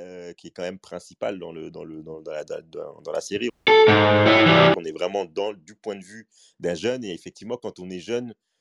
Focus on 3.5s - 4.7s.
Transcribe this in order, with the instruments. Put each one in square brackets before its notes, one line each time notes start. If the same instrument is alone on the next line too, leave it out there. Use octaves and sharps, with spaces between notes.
[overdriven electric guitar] A4
G#2
E4 C#5
E3 G3